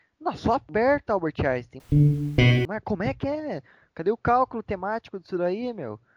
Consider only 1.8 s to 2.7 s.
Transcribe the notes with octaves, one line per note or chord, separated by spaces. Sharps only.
D3
B2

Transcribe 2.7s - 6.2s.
Mas como é que é? Cadê o cálculo temático disso daí, meu?